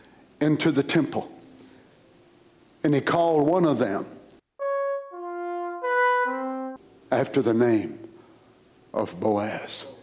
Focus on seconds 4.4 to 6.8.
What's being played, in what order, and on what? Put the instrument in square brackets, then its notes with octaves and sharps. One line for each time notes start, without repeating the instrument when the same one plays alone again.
[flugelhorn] C#5
F4
B4
C4